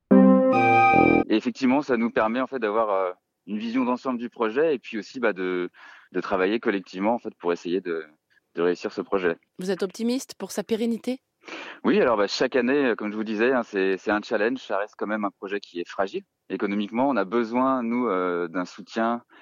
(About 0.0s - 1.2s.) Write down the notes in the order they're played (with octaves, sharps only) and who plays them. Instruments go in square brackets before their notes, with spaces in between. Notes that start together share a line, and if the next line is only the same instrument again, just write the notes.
[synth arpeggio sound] G3 [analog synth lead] C4
[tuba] A#2 [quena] G5 [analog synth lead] D#6
[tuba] E1